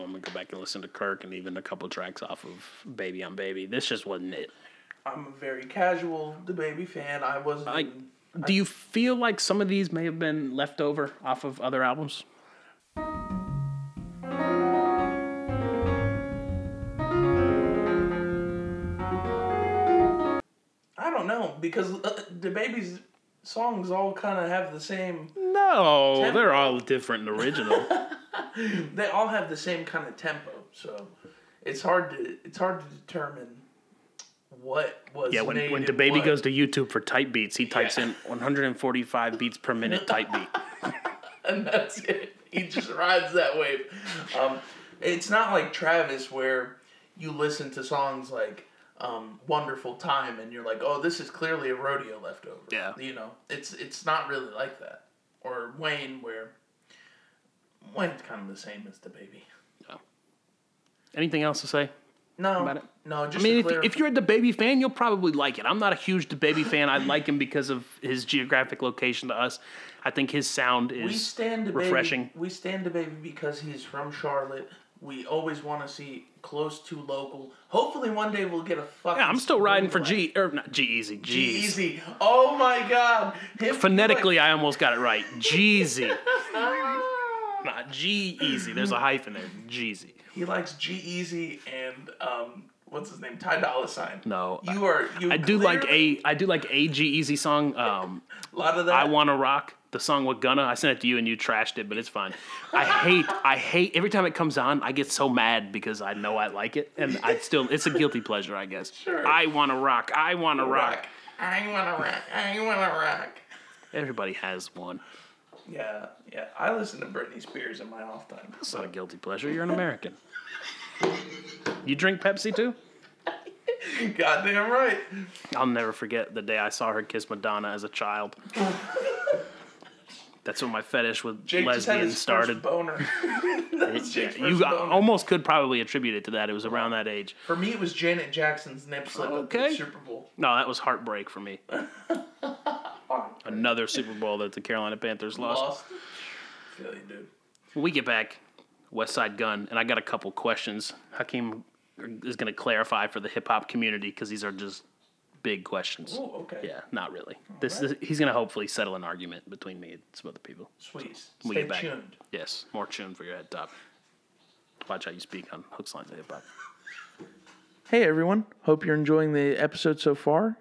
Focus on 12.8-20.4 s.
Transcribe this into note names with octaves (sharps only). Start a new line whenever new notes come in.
C4 D#4
G#3
F#3
C#3
F3
C4
C#4
D#4
F4
F#4
D#4
C#4
F#3 C#4
G#2 C4
A#3
A#3
F#2 C#4
G#2
A#2
G#2
F#2
G#2
A#2
C3 D#4
C#3 F4
C#4
F#2 C4
D#3 G#3
G#3
F3
G#3
F3
D#3
F3
A#2
G#2
F#2
F2
F#2 F#3
F2 F#3
A#3
F#2
F#4
G#4
G#4
F#4
F4
F#2 D#4
D#4
C#4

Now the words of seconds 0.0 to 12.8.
I'm gonna go back and listen to Kirk and even a couple tracks off of Baby on Baby. This just wasn't it. I'm a very casual DaBaby fan. I wasn't. Like, do you feel like some of these may have been left over off of other albums?